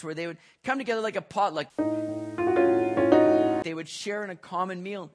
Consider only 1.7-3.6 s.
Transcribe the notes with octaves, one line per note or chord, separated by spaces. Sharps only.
A2 D#4
A2
A2 F4
F#4
C#4 F4
A2
A2 C#4 F4
D#4 F#4
A2